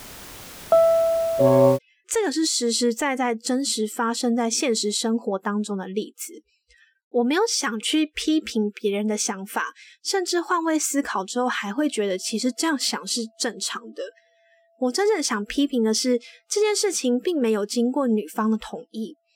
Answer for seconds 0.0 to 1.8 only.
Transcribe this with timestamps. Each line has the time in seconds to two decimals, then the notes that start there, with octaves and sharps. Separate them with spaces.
0.72 E5
1.40 C3 C#5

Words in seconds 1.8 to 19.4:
这个是实实在在、真实发生在现实生活当中的例子。我没有想去批评别人的想法，甚至换位思考之后，还会觉得其实这样想是正常的。我真正想批评的是，这件事情并没有经过女方的同意，